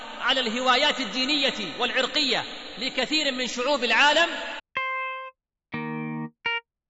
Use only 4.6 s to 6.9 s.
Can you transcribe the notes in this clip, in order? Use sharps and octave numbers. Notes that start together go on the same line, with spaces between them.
C5
D#3 A#3
A#4